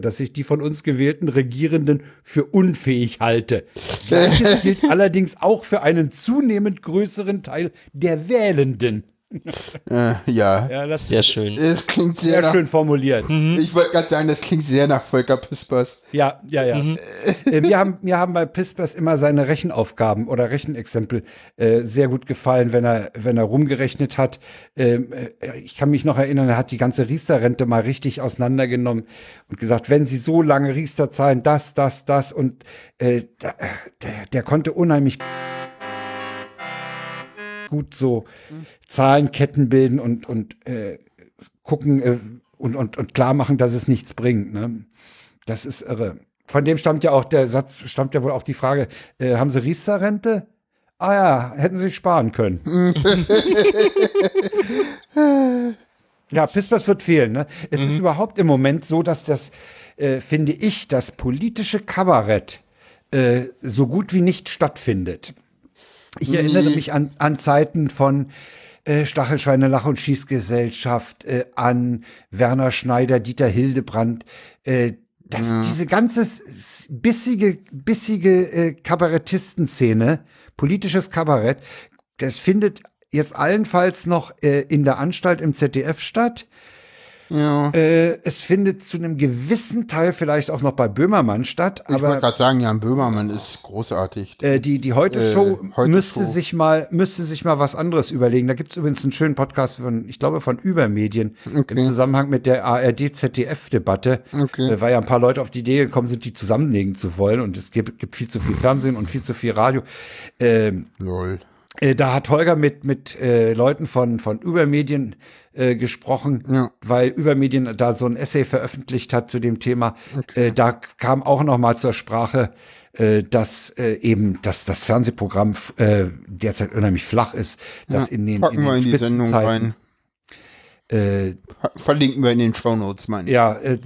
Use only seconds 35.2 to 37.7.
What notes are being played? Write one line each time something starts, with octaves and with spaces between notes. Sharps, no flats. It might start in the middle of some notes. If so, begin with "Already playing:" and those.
Already playing: C3 F3 C4 E4
G#2 G3 C4 E4
C#5
C3 E3 G3 C4 F5
G#3 G#5